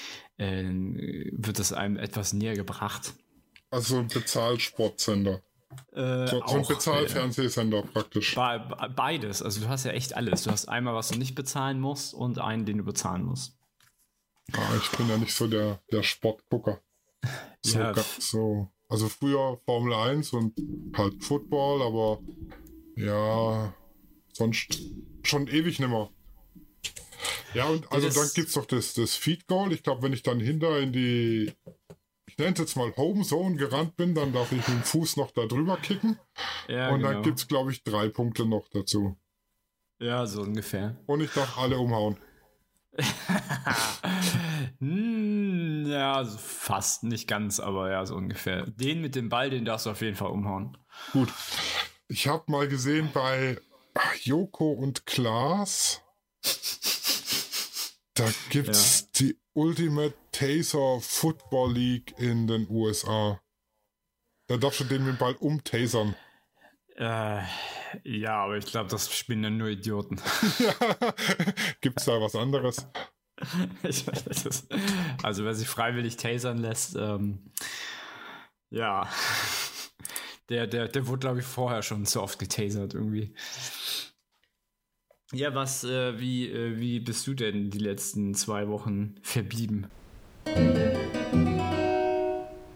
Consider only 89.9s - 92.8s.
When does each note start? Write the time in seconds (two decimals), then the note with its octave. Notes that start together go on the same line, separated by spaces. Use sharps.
90.46 D#4
90.55 F#2 E3 A3 B3 C4
90.75 A3 C4
90.94 E4 G4
91.14 B3 D#4
91.33 F#2 E3 B3 G4
91.46 F#4
91.59 E4
91.71 D#4 F#4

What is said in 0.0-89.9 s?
äh, wird das einem etwas näher gebracht. Also ein Bezahlsportsender. Äh, so, so ein Bezahlfernsehsender praktisch. Be beides. Also du hast ja echt alles. Du hast einmal, was du nicht bezahlen musst und einen, den du bezahlen musst. Ah, ich bin ja nicht so der, der Sportgucker. So, ja. so. Also früher Formel 1 und halt Football, aber ja, sonst schon ewig nimmer. Ja, und also das dann gibt's doch das, das Feed Goal. Ich glaube, wenn ich dann hinter in die ich nenne es jetzt mal Home Zone gerannt bin, dann darf ich mit dem Fuß noch da drüber kicken. Ja, und genau. dann gibt es, glaube ich, drei Punkte noch dazu. Ja, so ungefähr. Und ich darf alle umhauen. hm, ja, fast, nicht ganz, aber ja, so ungefähr. Den mit dem Ball, den darfst du auf jeden Fall umhauen. Gut. Ich habe mal gesehen bei Joko und Klaas, da gibt's ja. die Ultimate Taser Football League in den USA. Da darfst du den mit dem Ball umtasern. Äh, ja, aber ich glaube, das spielen dann nur Idioten. Gibt's da was anderes? ich weiß, ist, also wer sich freiwillig tasern lässt, ähm, ja, der, der, der wurde, glaube ich, vorher schon zu oft getasert irgendwie. Ja, was, äh, wie, äh, wie bist du denn die letzten zwei Wochen verblieben?